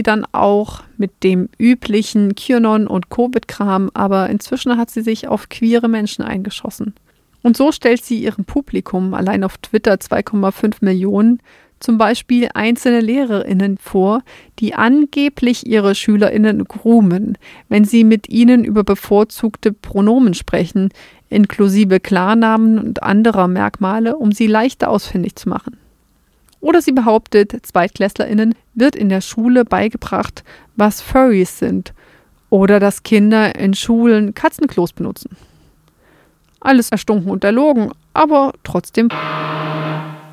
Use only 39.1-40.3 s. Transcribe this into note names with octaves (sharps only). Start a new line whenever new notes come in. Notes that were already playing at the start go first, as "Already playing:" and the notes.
D3 D#3